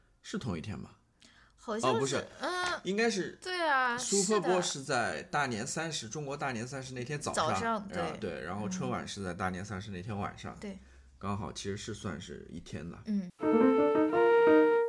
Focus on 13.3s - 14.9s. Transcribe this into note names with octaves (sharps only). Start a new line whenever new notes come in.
D#4 A4
A#3
C4
D4
D#4
F4 A#4
D#4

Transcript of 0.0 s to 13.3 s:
是同一天吧？好像哦不是嗯，应该是对啊 Super 是 Bowl 是在大年三十，中国大年三十那天早早上对嗯对，然后春晚是在大年三十那天晚上，对，刚好其实是算是一天的，嗯。